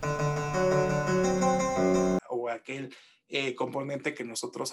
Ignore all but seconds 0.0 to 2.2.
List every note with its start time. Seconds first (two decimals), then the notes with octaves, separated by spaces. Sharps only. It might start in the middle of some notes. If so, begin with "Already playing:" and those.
0.03 D3
0.19 D3
0.37 D3
0.54 F#3
0.71 D3
0.90 D3
1.07 F#3
1.24 C4
1.41 C4
1.59 C4
1.76 F#2
1.94 C4